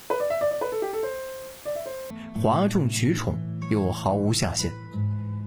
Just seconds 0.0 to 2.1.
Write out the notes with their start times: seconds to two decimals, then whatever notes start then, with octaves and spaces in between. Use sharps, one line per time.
0.10 B4
0.20 D5
0.30 E5
0.41 D5
0.51 D5
0.61 B4
0.72 A4
0.82 G4
0.93 A4
1.03 C5
1.65 D5
1.76 E5
1.86 C5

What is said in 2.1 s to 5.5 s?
哗众取宠又毫无下限。